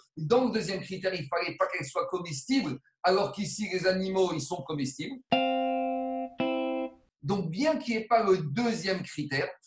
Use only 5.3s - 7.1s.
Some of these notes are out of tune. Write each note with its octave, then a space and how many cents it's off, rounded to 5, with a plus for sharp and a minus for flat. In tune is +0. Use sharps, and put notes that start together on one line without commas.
C4 +0 F5 +0
C4 +0 E4 +0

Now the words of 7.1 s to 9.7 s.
Donc, bien qu'il n'y ait pas le deuxième critère,